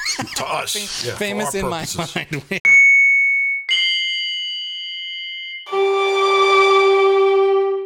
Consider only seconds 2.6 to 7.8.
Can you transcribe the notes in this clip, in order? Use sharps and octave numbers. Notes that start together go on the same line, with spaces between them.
C#7
C7 F#7 G7
G4 D6